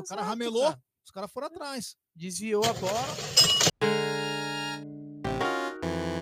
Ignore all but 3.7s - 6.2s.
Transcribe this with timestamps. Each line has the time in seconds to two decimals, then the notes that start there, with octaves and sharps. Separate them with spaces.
3.81 D3 G#3 G#5 A#5 F6
5.24 A1 C3 G4
5.41 C#4 D#4 F4 F#4 A#4
5.83 F2 E3